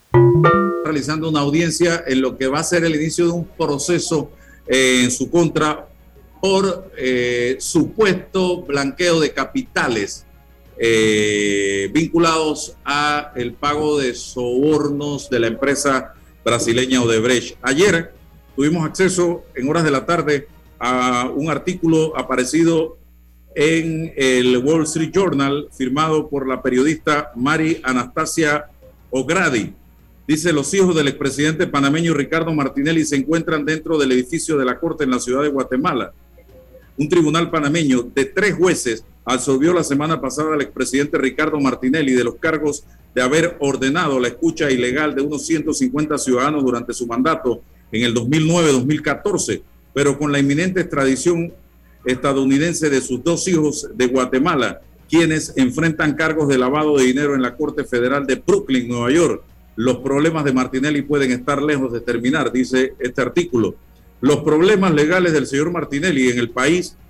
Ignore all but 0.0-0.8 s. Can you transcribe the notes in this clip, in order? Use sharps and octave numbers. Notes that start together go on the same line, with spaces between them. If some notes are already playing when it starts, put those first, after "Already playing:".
C3 F4
D#3
G#4 B4 E5
G3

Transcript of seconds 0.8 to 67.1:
realizando una audiencia en lo que va a ser el inicio de un proceso en su contra por eh, supuesto blanqueo de capitales eh, vinculados a el pago de sobornos de la empresa brasileña Odebrecht. Ayer tuvimos acceso en horas de la tarde a un artículo aparecido en el Wall Street Journal firmado por la periodista Mari Anastasia O'Grady Dice, los hijos del expresidente panameño Ricardo Martinelli se encuentran dentro del edificio de la Corte en la ciudad de Guatemala. Un tribunal panameño de tres jueces absolvió la semana pasada al expresidente Ricardo Martinelli de los cargos de haber ordenado la escucha ilegal de unos 150 ciudadanos durante su mandato en el 2009-2014, pero con la inminente extradición estadounidense de sus dos hijos de Guatemala, quienes enfrentan cargos de lavado de dinero en la Corte Federal de Brooklyn, Nueva York, los problemas de Martinelli pueden estar lejos de terminar, dice este artículo. Los problemas legales del señor Martinelli en el país